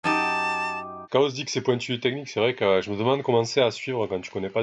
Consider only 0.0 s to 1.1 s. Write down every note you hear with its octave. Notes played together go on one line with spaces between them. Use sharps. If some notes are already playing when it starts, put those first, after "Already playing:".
F#2 D#4 G4 A5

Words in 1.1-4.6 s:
Chaos dit que c'est pointu et technique. C'est vrai que euh, je me demande comment c'est à suivre quand tu connais pas